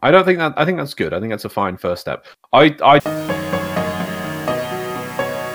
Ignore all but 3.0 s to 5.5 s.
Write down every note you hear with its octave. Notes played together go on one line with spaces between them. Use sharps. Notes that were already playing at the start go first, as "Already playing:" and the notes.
D#3 D#5
F#2 C#5
F#2 C#5
F#2 D#5
F#2
D#3
B2 D#5
F#3
B2
B2 C#5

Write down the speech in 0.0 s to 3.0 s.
I don't think that. I think that's good. I think that's a fine first step. I I